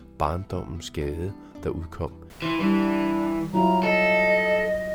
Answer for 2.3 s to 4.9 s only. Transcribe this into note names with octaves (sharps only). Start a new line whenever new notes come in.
E3 C6
E3 G3 D4
F#3 E4 F4 A#5
A4 D#5